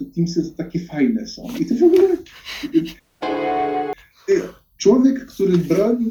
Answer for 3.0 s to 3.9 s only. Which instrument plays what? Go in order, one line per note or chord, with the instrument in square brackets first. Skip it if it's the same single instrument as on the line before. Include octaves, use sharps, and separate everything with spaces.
[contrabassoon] D3 [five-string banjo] F3 E4 C5 [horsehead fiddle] F#4 G#4 [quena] F#5